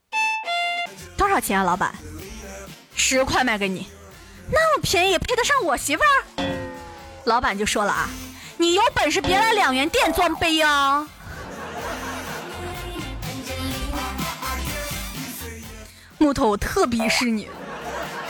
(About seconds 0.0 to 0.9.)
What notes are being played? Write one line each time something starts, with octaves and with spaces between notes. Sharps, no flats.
A5
F5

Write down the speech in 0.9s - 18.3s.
多少钱啊，老板？十块卖给你，那么便宜配得上我媳妇儿？”老板就说了啊：“你有本事别来两元店装杯呀！”木头，我特鄙视你。